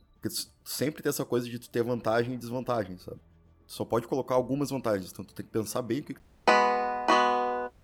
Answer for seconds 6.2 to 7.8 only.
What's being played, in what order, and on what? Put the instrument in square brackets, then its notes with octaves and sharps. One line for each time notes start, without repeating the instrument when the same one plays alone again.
[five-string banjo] G#3 B3 F#4 B4
G#3 B3 F#4 B4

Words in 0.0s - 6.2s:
Porque tu sempre tem essa coisa de tu ter vantagem e desvantagem, sabe? Tu só pode colocar algumas vantagens, então tu tem que pensar bem o que, que